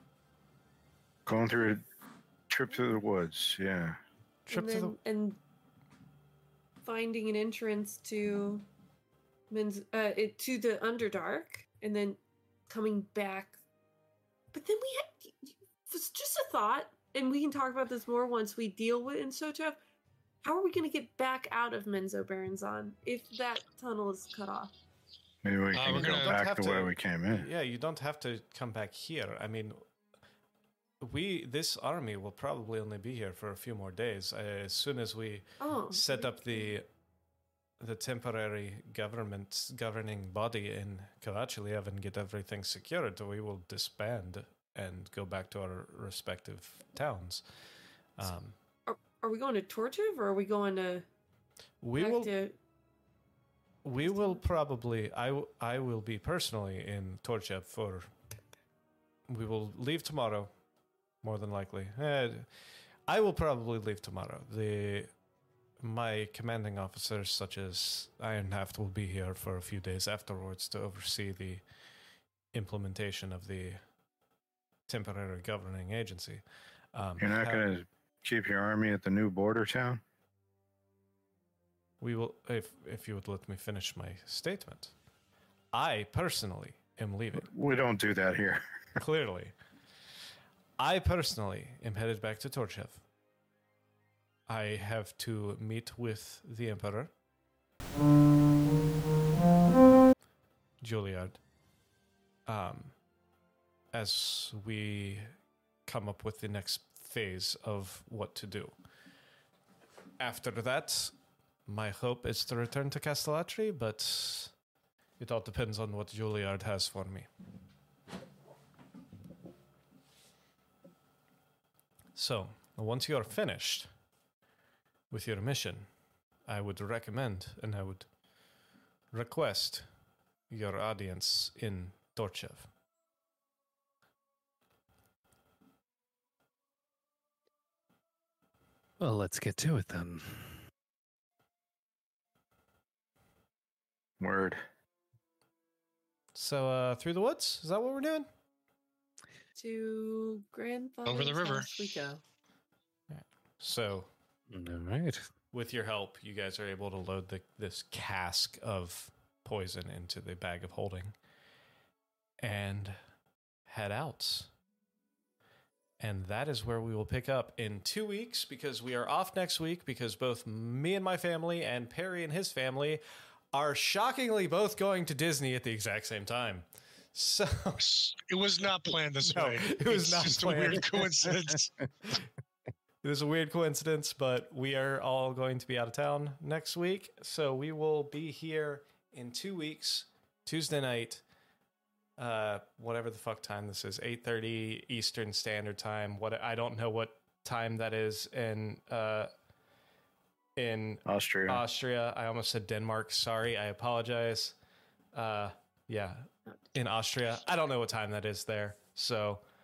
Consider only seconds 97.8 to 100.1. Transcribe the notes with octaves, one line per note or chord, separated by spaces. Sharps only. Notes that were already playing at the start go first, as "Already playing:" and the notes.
D3
D#3
D#3
F3
C4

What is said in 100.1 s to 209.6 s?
Juilliard, um, as we come up with the next phase of what to do. After that, my hope is to return to Castellatri, but it all depends on what Juilliard has for me. So, once you are finished with your mission, I would recommend and I would request your audience in Torchev. Well, let's get to it then. Word. So, uh, through the woods? Is that what we're doing? To grandfather's Over the river. house we go. So, All right. with your help, you guys are able to load the, this cask of poison into the bag of holding and head out. And that is where we will pick up in two weeks because we are off next week because both me and my family and Perry and his family are shockingly both going to Disney at the exact same time. So It was not planned this No, way. it was It's not just planned. a weird coincidence. It is a weird coincidence, but we are all going to be out of town next week. So we will be here in two weeks, Tuesday night, uh, whatever the fuck time this is, 8.30 Eastern Standard Time. What I don't know what time that is in uh, in Austria. Austria. I almost said Denmark. Sorry, I apologize. Uh, yeah, in Austria. I don't know what time that is there. So,